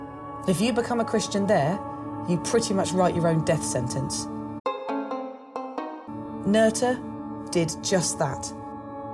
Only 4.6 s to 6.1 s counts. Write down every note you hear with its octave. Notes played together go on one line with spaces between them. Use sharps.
G#4 C5
A3 C#4
C4
C4
D#4 F#4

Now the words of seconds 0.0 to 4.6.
If you become a Christian there, you pretty much write your own death sentence.